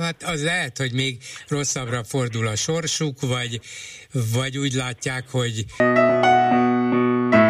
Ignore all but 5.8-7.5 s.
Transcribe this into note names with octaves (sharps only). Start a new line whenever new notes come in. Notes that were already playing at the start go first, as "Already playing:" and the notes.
Already playing: B2 D#5
E5
B2
F#5
B2
B2
A2 E5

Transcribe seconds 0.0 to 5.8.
Hát az lehet, hogy még rosszabbra fordul a sorsuk, vagy, vagy úgy látják, hogy